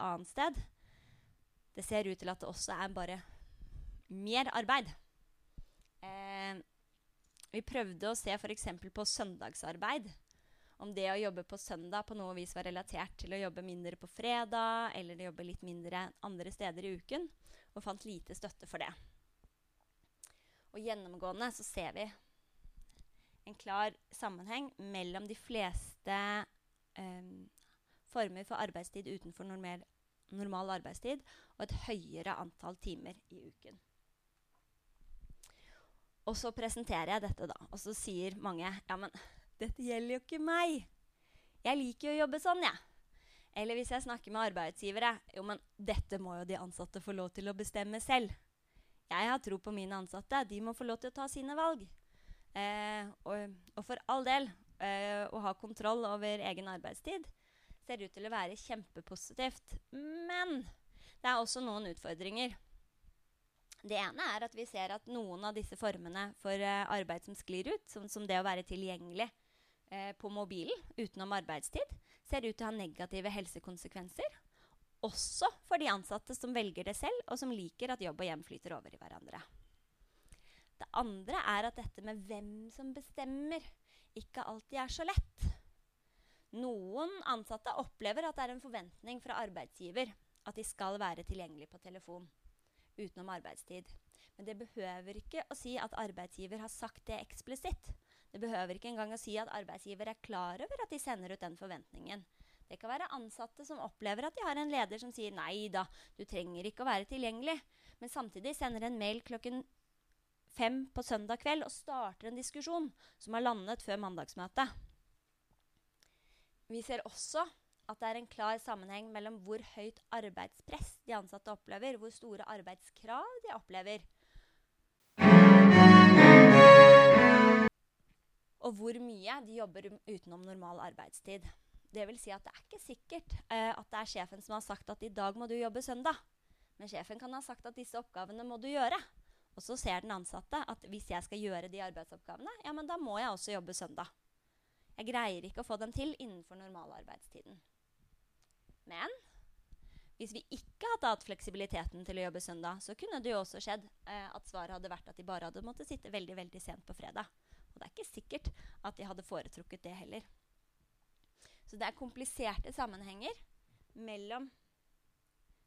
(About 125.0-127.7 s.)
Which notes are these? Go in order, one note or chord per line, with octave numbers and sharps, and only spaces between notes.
C#3 F3 G3 A3
G#2 F#3 F#4
D3 E3 G#3 B3 C4 D#4
C#3 C#4 C#5
A3 B3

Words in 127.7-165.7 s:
og hvor mye de jobber utenom normal arbeidstid. Det vil si at det er ikke sikkert eh, at det er sjefen som har sagt at i dag må du jobbe søndag. Men sjefen kan ha sagt at disse oppgavene må du gjøre. Og så ser den ansatte at hvis jeg skal gjøre de arbeidsoppgavene, ja, men da må jeg også jobbe søndag. Jeg greier ikke å få dem til innenfor normalarbeidstiden. Men hvis vi ikke hadde hatt fleksibiliteten til å jobbe søndag, så kunne det jo også skjedd eh, at svaret hadde vært at de bare hadde måttet sitte veldig veldig sent på fredag. Og det er ikke sikkert at de hadde foretrukket det heller. Så det er kompliserte sammenhenger mellom